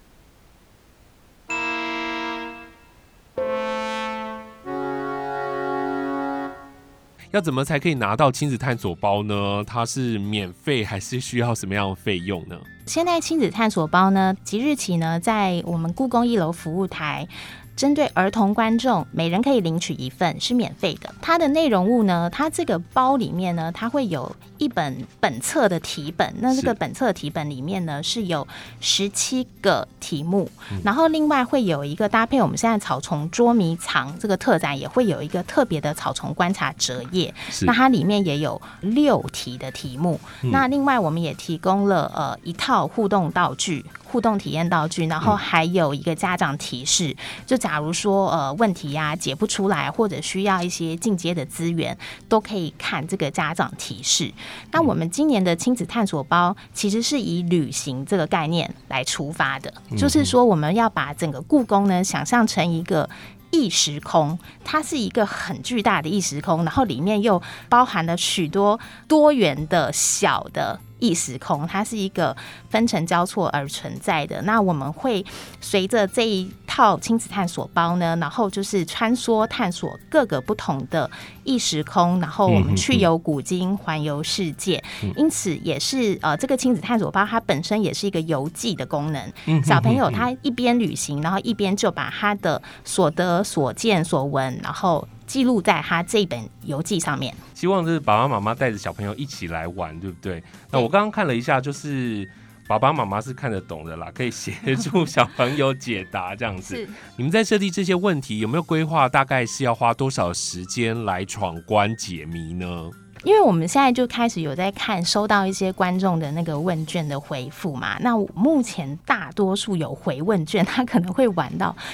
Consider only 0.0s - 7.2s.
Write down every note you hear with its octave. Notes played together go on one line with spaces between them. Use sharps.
A#3 E4 E7
A3 C5
C#3 C#4 F#4